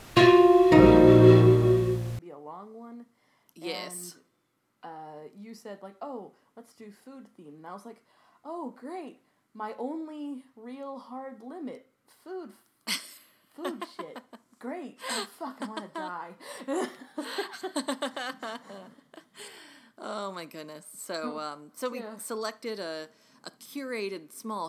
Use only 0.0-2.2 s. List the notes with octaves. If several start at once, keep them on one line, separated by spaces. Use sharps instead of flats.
F4 F#4
A#1 F3 G3 D#4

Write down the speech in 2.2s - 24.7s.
be a long one. Yes. And, uh, you said like, "Oh, let's do food theme," and I was like, "Oh, great! My only real hard limit, food, food shit. Great! Oh fuck, I want to die." Oh my goodness. So um so we Yeah. selected a a curated small